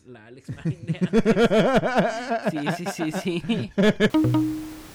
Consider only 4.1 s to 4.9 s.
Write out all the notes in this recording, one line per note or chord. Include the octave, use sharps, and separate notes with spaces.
D#4
B2
D#4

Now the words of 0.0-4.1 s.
La Alex Marín de antes. Sí, sí, sí, sí.